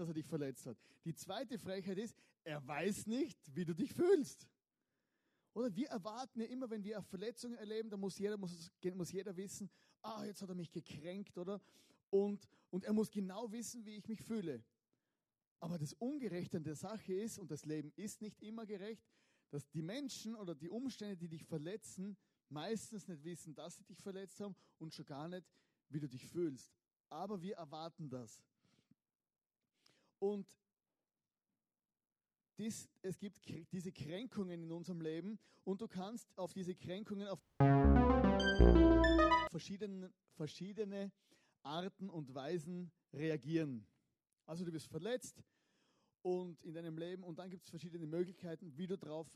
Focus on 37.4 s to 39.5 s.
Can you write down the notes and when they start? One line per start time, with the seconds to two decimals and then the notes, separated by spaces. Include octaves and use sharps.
37.60 C#3
37.84 C#2
37.96 B3
38.10 C4
38.24 G3
38.40 G6
38.59 A#1
38.75 E4
38.91 E4
39.04 A6
39.18 D#5
39.31 B5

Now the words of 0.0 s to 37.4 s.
dass er dich verletzt hat. Die zweite Frechheit ist, er weiß nicht, wie du dich fühlst. Oder wir erwarten ja immer, wenn wir eine Verletzung erleben, dann muss jeder, muss, muss jeder wissen, ah, jetzt hat er mich gekränkt, oder? Und, und er muss genau wissen, wie ich mich fühle. Aber das Ungerechte an der Sache ist, und das Leben ist nicht immer gerecht, dass die Menschen oder die Umstände, die dich verletzen, meistens nicht wissen, dass sie dich verletzt haben und schon gar nicht, wie du dich fühlst. Aber wir erwarten das. Und dies, es gibt diese Kränkungen in unserem Leben und du kannst auf diese Kränkungen auf